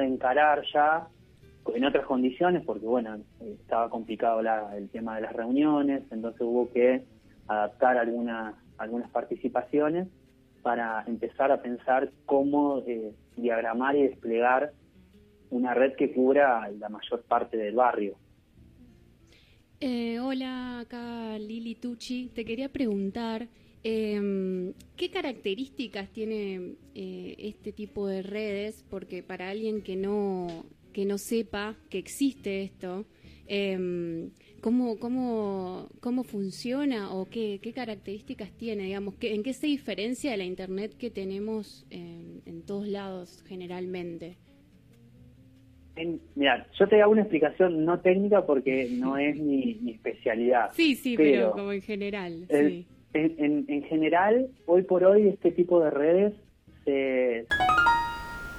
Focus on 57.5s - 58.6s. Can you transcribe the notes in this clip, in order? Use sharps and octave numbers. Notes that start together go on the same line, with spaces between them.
G#6
F#5
D#6
F6
A#5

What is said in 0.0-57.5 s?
de encarar ya en otras condiciones, porque bueno, estaba complicado la- el tema de las reuniones, entonces hubo que adaptar algunas, algunas participaciones para empezar a pensar cómo eh, diagramar y desplegar una red que cubra la mayor parte del barrio. Eh, hola, acá Lili Tucci. Te quería preguntar, eh, ¿qué características tiene eh, este tipo de redes? Porque para alguien que no, que no sepa que existe esto, eh, ¿cómo, cómo, ¿cómo funciona o qué, qué características tiene? Digamos, ¿qué- ¿En qué se diferencia de la Internet que tenemos en, en todos lados generalmente? En- mira, yo te hago una explicación no técnica porque no es mi, mi especialidad. Sí, sí, pero, Pero, como en general. El- sí. en, en- en general, hoy por hoy, este tipo de redes se,